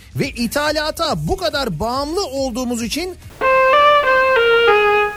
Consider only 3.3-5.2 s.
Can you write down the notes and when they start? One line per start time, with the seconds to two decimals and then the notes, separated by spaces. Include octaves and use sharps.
3.42 C5
3.73 D5
4.05 C5
4.36 A#4
4.67 G#4